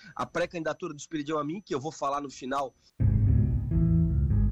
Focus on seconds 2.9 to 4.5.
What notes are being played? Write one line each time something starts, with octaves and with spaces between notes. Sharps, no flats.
D1 G1 G#2 C3
C#2 G#2 B2
A#1
A1 E2 E3
C#2
G#1 G#2